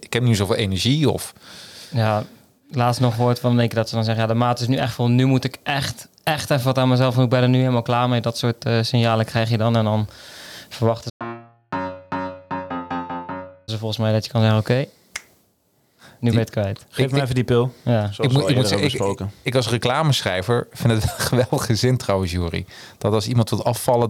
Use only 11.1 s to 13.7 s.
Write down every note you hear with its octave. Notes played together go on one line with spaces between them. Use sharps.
A#2
F#2
F#2
F#2
F2
F2
F2
F#2